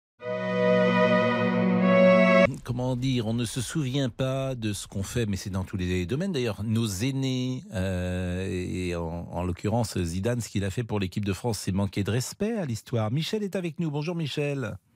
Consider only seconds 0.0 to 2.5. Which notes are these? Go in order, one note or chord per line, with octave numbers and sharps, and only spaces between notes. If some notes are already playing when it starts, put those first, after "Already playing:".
A#2 F#3 B4 D#5
C#5 E5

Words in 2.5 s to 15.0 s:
comment dire, on ne se souvient pas de ce qu'on fait, mais c'est dans tous les domaines. D'ailleurs, nos aînés euh, et en, en l'occurrence Zidane, ce qu'il a fait pour l'équipe de France, c'est manquer de respect à l'histoire. Michel est avec nous. Bonjour Michel.